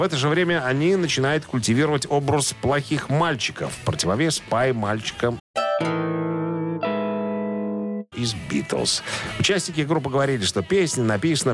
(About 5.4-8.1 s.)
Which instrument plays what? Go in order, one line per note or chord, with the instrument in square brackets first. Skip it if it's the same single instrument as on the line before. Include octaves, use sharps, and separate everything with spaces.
[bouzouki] D5 E5 G5
[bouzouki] A2 D#3 [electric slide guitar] E3
[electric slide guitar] G#3 B4 E5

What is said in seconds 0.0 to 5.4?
В это же время они начинают культивировать образ плохих мальчиков в противовес пай-мальчикам